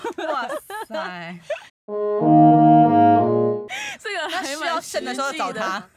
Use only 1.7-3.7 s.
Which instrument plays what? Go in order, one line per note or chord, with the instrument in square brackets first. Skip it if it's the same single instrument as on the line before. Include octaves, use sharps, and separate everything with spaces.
[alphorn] G#3
[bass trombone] D#3 [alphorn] A#3
[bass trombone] D#3 [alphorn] A#3
[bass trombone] G#2 [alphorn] A#3
[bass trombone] A#2 [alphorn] G#3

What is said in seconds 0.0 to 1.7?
哇塞，